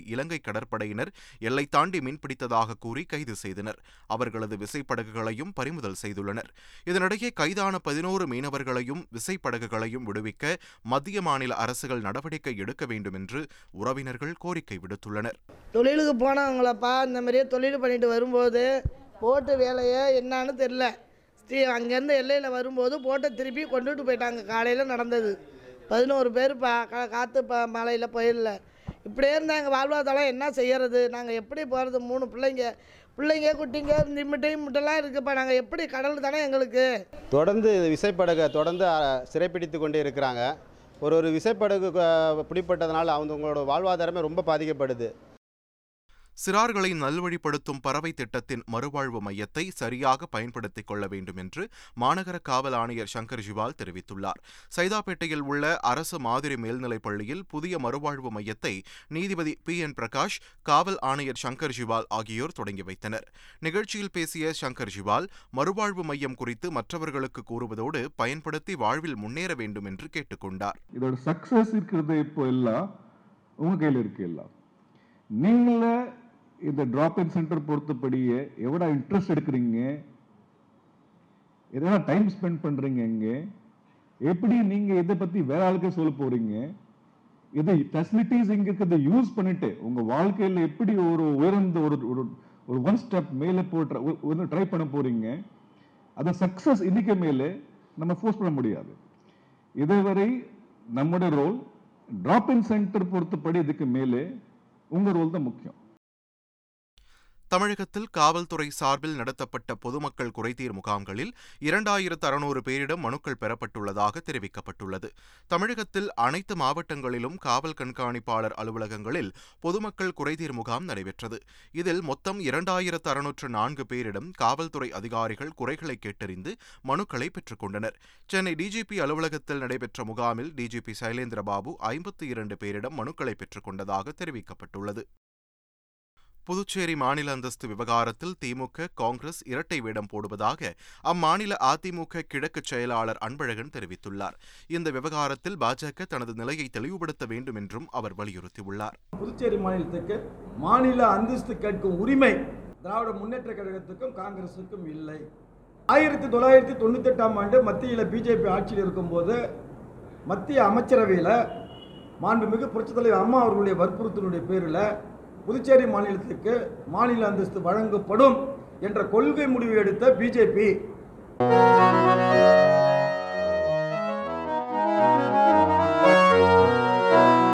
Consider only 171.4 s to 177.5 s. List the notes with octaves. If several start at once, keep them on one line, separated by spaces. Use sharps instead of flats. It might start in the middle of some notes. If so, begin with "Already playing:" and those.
Already playing: B2
F#3 A#4
B2 F#4
E4
F#3 F#4
F#4
F#2 D#5
C#3
F#3
F#2
E2
D#3
G#3 E5
C#5
E2
E4
B2 D#4
B3
G#3 D#4
E4
B2 D#4
C#4
G#3
C#4
E4
F#2 D#4
D#4
D#3 E4
F#3 C#5
F#2 A#4
B2
F#3
B2 E4
F#3